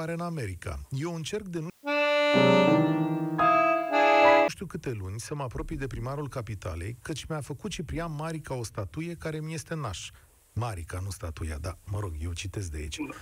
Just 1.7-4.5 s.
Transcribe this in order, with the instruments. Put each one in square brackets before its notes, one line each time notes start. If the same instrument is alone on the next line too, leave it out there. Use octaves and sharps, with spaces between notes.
[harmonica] D4
[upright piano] C3 F#3 G#3
D#3 E3
[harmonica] E4 [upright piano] F5 D#6 G#6
[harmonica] D4 E4 G#4
[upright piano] D5 B5 B6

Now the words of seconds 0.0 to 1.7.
are în America. Eu încerc de nu